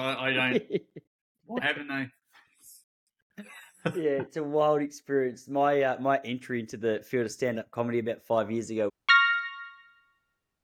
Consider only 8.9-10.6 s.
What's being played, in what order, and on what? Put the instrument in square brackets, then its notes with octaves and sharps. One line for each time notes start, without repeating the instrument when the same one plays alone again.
[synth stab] C#6 F6 A#6